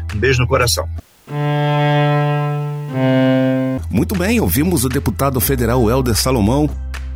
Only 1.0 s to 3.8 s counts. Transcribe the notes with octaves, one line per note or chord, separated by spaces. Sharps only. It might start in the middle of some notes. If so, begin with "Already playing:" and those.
D3
C3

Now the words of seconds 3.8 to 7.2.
Muito bem, ouvimos o deputado federal Helder Salomão